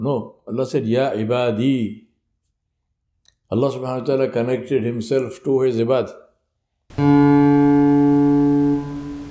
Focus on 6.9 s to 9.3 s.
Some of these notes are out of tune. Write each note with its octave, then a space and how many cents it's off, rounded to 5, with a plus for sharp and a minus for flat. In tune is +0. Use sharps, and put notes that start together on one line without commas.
D3 -40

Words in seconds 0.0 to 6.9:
No, Allah said, Ya ibadi. Allah subhanahu wa ta'ala connected himself to his ibad.